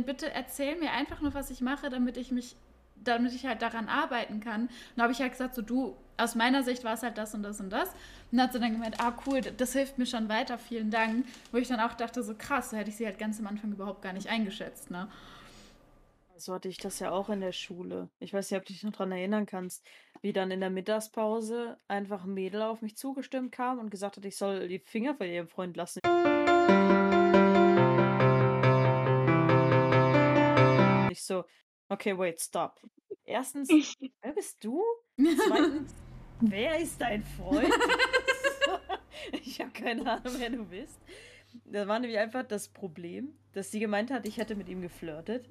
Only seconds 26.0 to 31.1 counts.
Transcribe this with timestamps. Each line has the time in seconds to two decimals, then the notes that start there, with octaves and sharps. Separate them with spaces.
26.04 F4
26.25 D4
26.47 F4
26.68 G3
26.90 G3
27.12 F4
27.34 G3
27.55 F4
27.77 C3
27.98 G3
28.20 C3
28.41 C3
28.63 C3
28.85 C3
29.06 C3
29.27 E3
29.49 C3
29.72 C3
29.92 C3
30.14 D4
30.36 D4
30.57 C3
30.78 G3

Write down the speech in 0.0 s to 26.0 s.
Bitte erzähl mir einfach nur, was ich mache, damit ich mich damit ich halt daran arbeiten kann. Und da habe ich halt gesagt, so du, aus meiner Sicht war es halt das und das und das. Und dann hat sie dann gemeint, ah cool, das hilft mir schon weiter, vielen Dank. Wo ich dann auch dachte, so krass, so hätte ich sie halt ganz am Anfang überhaupt gar nicht eingeschätzt, ne? So hatte ich das ja auch in der Schule. Ich weiß nicht, ob du dich noch daran erinnern kannst, wie dann in der Mittagspause einfach ein Mädel auf mich zugestimmt kam und gesagt hat, ich soll die Finger von ihrem Freund lassen.